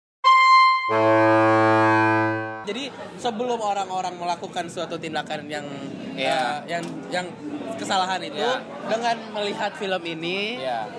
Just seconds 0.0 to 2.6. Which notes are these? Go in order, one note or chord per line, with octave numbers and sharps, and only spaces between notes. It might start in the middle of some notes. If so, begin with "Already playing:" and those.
C6
A2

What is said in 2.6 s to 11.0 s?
Jadi sebelum orang-orang melakukan suatu tindakan yang Iya. eh, yang yang kesalahan itu Iya. dengan melihat film ini Iya.